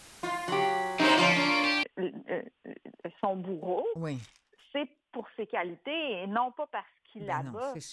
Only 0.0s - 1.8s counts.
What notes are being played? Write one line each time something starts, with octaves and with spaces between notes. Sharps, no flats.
F4
F#3 G4
F#2 C3 C4 D#4 E4 C5
F3 A#3 C#4 F4
D4
G4